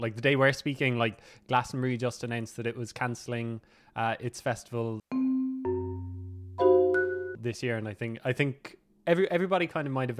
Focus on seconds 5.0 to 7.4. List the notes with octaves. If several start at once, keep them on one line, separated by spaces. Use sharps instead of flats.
C4
F#2
D#4 F#4 G4 C5 F5 B5
F#6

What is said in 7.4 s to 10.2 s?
this year, and I think I think every everybody kind of might have